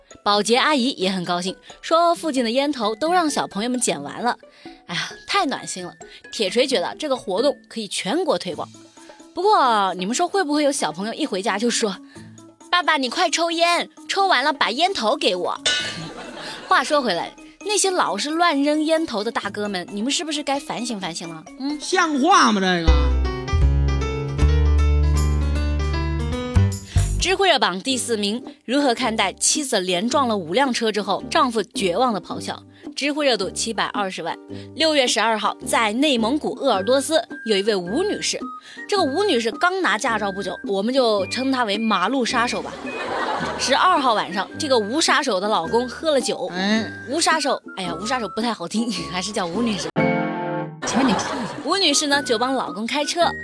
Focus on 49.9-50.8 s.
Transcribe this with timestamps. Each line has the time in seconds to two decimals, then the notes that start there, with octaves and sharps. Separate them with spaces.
49.96 D#3 F3 A3 C4 F4 C#7